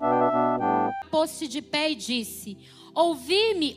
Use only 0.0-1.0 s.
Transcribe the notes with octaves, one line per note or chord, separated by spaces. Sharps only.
B2 B3 D4 E5
G5
E5
B2 B3 D4
A2 G3 B3 D4 G5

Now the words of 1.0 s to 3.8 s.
pôs-se de pé e disse: Ouvi-me,